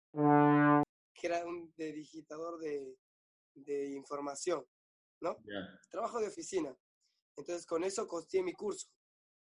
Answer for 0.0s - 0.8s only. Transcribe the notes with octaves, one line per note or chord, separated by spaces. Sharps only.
D3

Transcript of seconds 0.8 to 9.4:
que era un de digitador de, de información, ¿no? Trabajo de oficina. Entonces, con eso costé mi curso.